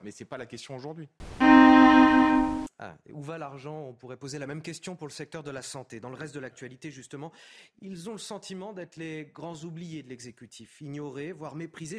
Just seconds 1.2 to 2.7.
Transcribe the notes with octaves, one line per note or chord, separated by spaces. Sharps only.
C4 D#4